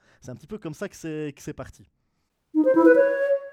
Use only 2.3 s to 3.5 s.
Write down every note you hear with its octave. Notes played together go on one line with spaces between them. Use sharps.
D#4
C5
E4
B4
C#5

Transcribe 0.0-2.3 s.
C'est un petit peu comme ça que c'est parti.